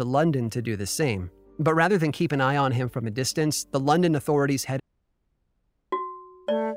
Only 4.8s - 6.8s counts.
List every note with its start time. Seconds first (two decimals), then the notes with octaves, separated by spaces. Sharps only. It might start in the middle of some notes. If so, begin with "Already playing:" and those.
5.92 F#4
6.48 A3 D5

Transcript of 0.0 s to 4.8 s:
London to do the same. But rather than keep an eye on him from a distance, the London authorities had